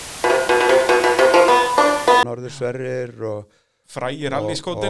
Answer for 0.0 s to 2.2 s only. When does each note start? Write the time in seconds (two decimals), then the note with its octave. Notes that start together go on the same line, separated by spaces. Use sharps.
0.24 B2
0.30 C3
0.49 B2
0.60 B2
0.69 C3
0.89 B2
1.04 B2
1.19 C3
1.34 F3
1.48 B3
1.78 D4
2.08 B3